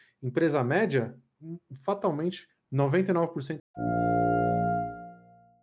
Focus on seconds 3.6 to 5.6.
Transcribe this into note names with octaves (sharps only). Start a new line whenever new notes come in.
A#1 F5